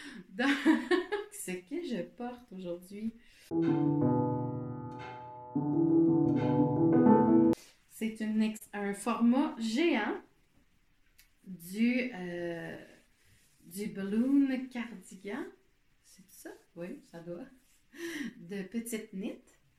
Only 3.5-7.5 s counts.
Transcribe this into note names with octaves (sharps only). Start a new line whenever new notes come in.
E3
D3
D3
B2
D3
E3
E3
D3
B2
D3
B2
D3
E3
B3
A3
B3
E4